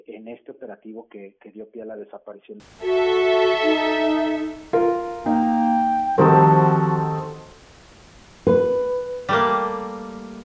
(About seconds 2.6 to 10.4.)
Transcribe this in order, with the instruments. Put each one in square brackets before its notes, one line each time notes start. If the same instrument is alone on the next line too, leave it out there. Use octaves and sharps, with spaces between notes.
[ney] F#4 [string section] A4 E5
[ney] D#4
[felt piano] F4 A#4
[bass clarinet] A#3 [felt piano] D#4 [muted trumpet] G5
[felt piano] D#3 G3 A#4 [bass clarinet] F3 [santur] C4 D#4 A4 [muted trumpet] F#4
[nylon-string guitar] B4
[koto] G3 A3 A#3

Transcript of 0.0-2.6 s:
en este operativo que, dio pie a la desaparición